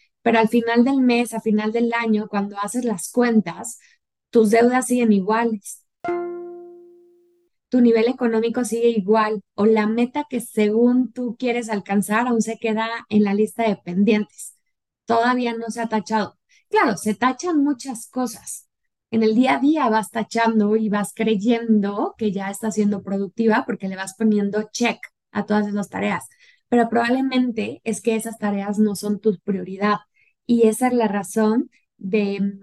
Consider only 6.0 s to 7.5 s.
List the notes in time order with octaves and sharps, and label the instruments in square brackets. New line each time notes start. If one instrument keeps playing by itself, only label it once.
[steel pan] F4 F5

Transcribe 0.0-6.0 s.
pero al final del mes, a final del año, cuando haces las cuentas, tus deudas siguen iguales,